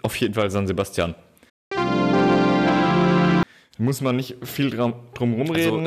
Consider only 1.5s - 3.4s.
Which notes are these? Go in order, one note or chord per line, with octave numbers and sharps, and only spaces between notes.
G4
C2 C3 F3 A3 D4 F4
F4
G4
F4
F4
E4
D2 D3 F3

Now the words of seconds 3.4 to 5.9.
Muss man nicht viel drum, drum rumreden.